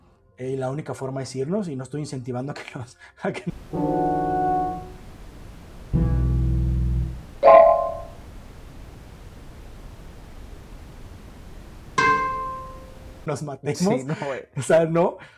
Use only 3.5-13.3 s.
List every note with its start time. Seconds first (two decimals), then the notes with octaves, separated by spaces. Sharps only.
3.73 D#3 F3 D4 F#4
5.93 B1 E3
7.43 C#5 D5 E5 F5 G#5 C6
11.98 C5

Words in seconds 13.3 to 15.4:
nos matemos. no, o sea, no, o